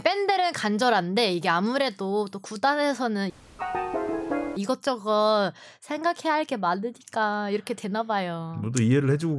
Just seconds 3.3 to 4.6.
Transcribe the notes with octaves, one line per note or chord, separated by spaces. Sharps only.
F#5 G5 A#5 C#6 D#6 E6
F#4 A#4 G5 A5 A#5 D#6
E4 G#4 C5 E5 F5
E4 A4 G#5
D4 B4 C#5 F5 G#5 B5